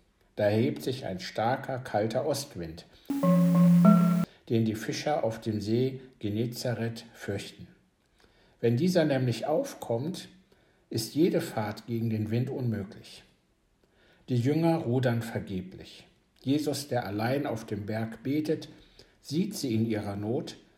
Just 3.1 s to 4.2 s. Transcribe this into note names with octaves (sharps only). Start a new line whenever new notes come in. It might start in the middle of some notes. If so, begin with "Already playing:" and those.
Already playing: C#4
F3
F3
G#3